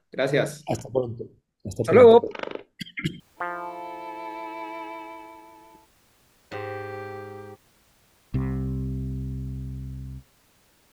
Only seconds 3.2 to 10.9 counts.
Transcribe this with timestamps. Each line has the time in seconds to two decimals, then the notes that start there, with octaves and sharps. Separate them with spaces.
3.40 F3 E4 A4
6.52 G#2 G4
8.34 C2 C3